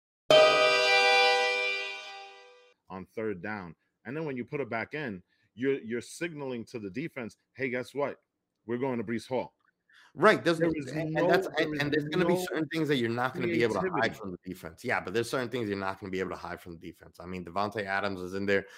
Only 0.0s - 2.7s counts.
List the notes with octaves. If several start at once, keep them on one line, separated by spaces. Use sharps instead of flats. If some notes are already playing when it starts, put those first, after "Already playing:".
G4 B4 D#5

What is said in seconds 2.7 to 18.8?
on third down, and then when you put it back in, you're you're signaling to the defense, "Hey, guess what? We're going to Breece Hall." Right. There's, there and, no, that's there and, and there's going to no be certain things that you're not going to be able to hide from the defense. Yeah, but there's certain things you're not going to be able to hide from the defense. I mean, Davante Adams is in there.